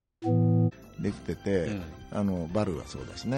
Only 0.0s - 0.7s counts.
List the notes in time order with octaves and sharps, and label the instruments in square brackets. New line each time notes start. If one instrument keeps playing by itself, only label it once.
[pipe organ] A2 E3 B3